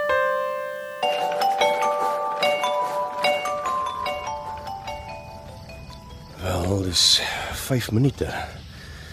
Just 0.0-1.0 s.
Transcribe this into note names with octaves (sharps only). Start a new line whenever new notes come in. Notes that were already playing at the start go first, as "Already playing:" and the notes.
Already playing: D5
C5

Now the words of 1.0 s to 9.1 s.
Dis 5 minute.